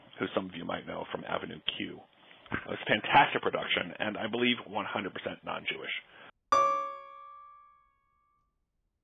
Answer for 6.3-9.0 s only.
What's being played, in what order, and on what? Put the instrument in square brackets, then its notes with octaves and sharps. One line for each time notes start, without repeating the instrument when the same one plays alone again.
[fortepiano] C#5 D6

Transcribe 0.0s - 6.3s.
who some of you might know from Avenue Q. It was a fantastic production, and I believe 100% non-Jewish.